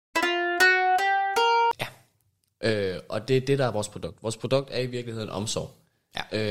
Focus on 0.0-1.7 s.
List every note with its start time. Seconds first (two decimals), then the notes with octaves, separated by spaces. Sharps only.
0.16 E4
0.23 F4
0.60 F#4
0.98 G4
1.36 A#4